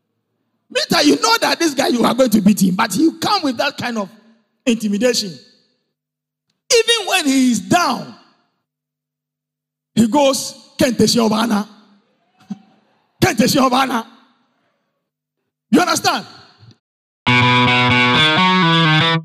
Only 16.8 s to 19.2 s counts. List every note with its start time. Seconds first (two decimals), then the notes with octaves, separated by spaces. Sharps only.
17.28 B2
17.43 B2
17.68 B2
17.91 B2
18.15 D#3
18.38 F#3
18.62 E3
18.85 D#3
19.01 E3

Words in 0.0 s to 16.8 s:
Meantime, you know that this guy you are going to beat him, but you come with that kind of intimidation. Even when he is down, he goes, Kente Shiobana. Kente Shiobana. You understand?